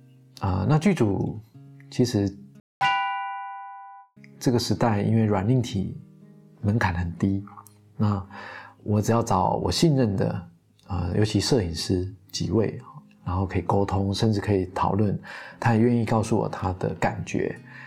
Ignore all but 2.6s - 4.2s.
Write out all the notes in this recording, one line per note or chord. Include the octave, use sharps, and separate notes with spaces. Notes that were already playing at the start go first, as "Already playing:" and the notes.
G5 B5 F#6 B6 D7 F7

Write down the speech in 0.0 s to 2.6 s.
啊，那剧组其实